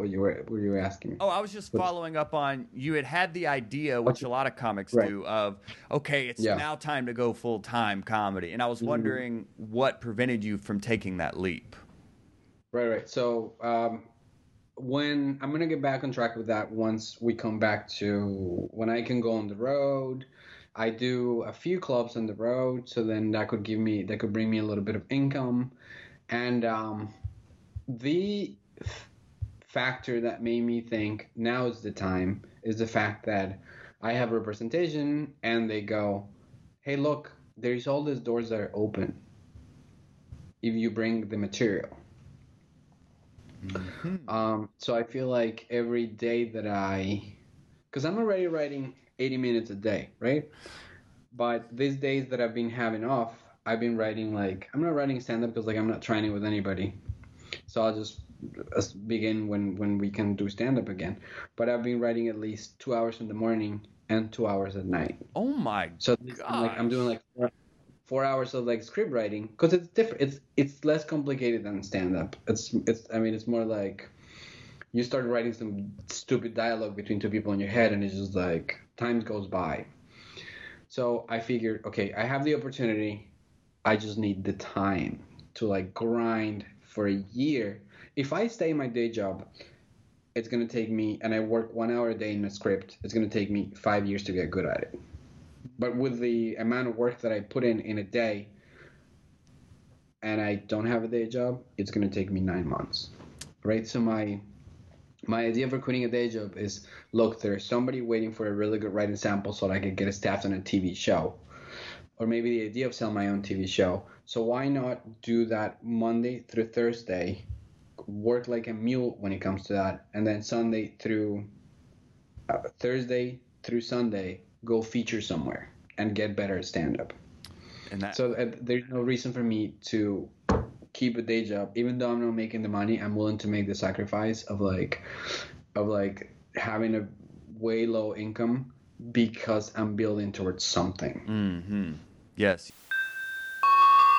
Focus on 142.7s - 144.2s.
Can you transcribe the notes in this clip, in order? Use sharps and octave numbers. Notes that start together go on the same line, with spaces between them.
G6
C#6
D6
D6